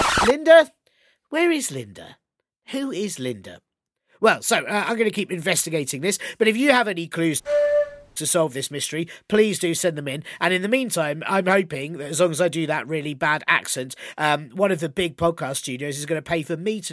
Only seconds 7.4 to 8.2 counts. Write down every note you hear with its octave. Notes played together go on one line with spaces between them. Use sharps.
D5